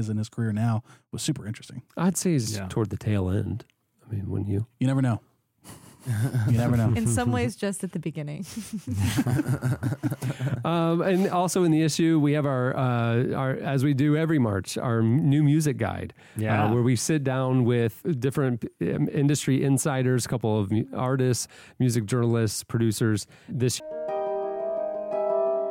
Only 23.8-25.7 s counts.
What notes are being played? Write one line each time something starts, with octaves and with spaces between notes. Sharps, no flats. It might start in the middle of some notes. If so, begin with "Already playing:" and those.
Already playing: D#4
A#3
G3 D#5 G5
G3
E4
G#3
D#4
G#3
G3 E5 G#5
G3
C#4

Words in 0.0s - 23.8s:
is in his career now was super interesting. I'd say he's yeah. toward the tail end. I mean, wouldn't you? You never know. You never know. In some ways, just at the beginning. um, and also in the issue, we have our, uh, our as we do every March, our new music guide, Yeah. uh, where we sit down with different um, industry insiders, a couple of mu- artists, music journalists, producers. This